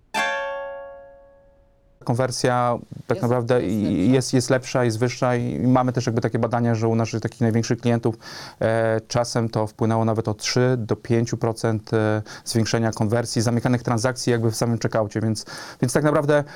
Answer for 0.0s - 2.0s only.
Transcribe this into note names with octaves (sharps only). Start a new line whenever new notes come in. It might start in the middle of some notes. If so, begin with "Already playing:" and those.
C#5 F5 G5 A5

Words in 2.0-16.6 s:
konwersja tak Jest- naprawdę jest lepsza. jest, jest lepsza, jest wyższa i mamy też jakby takie badania, że u naszych takich największych klientów czasem to wpłynęło nawet o 3 do 5% e, zwiększenia konwersji, zamykanych transakcji jakby w samym checkoutie, więc, więc tak naprawdę